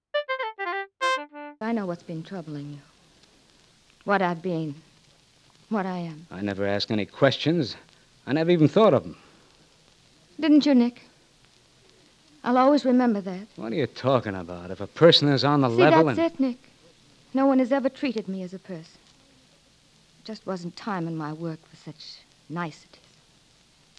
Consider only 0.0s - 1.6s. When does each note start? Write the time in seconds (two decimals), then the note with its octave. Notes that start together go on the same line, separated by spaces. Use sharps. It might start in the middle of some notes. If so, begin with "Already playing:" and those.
0.14 D5
0.29 C5
0.39 C5
0.43 A4
0.59 G4
0.66 F4
0.72 G4
1.02 F4 C5
1.17 D4
1.32 D4